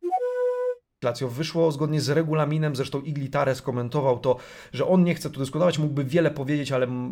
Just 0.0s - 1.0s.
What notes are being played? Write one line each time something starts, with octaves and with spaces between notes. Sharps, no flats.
F4
F#5
B4